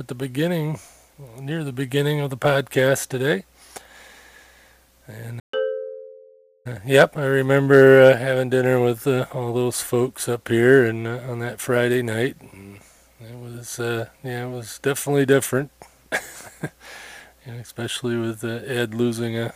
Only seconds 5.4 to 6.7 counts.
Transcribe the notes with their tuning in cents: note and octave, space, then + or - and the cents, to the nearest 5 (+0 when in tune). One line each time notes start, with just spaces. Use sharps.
A4 +0 C5 +0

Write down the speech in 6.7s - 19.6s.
uh, yep, I remember uh, having dinner with uh, all those folks up here and uh, on that Friday night. And it was uh, yeah, it was definitely different. and especially with uh, Ed losing a,